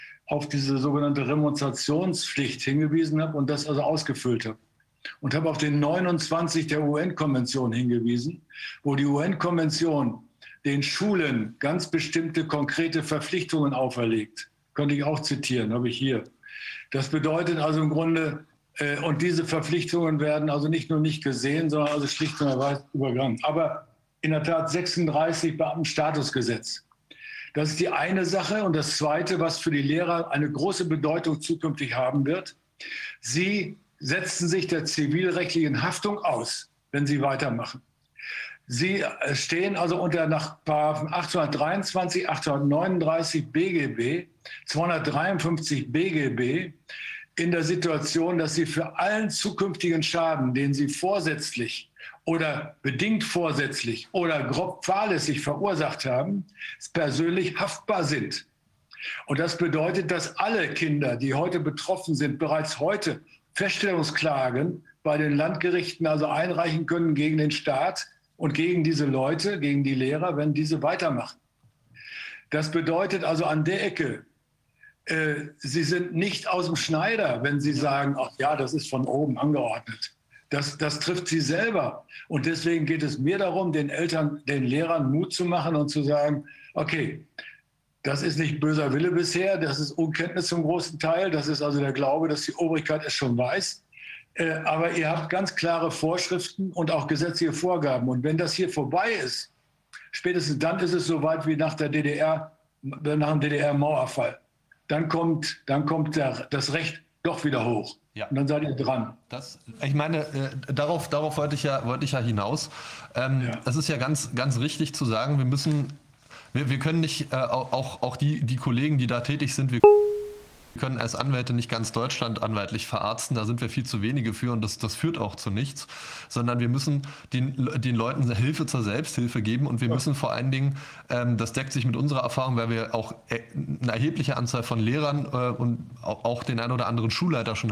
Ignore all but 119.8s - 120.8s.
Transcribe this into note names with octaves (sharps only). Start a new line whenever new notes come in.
G#4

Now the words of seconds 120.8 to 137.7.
können als Anwälte nicht ganz Deutschland anwaltlich verarzten. Da sind wir viel zu wenige für und das, das führt auch zu nichts. Sondern wir müssen den, den Leuten Hilfe zur Selbsthilfe geben und wir ja. müssen vor allen Dingen, ähm, das deckt sich mit unserer Erfahrung, weil wir auch äh, eine erhebliche Anzahl von Lehrern äh, und auch, auch den einen oder anderen Schulleiter schon